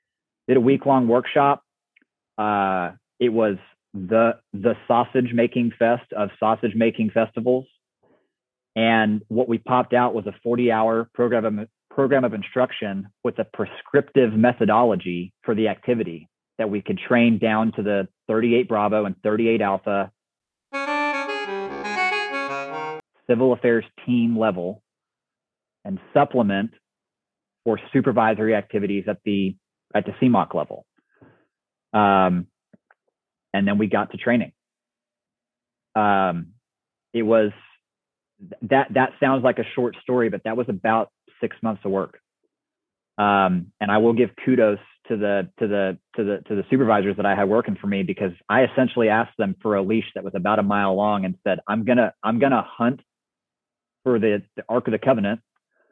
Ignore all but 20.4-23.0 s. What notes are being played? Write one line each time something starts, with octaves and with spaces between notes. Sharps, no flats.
C#4
D4
C#4
G#4
G3
C#2
G#3
F#4
G#4
C#4
C#3
D#3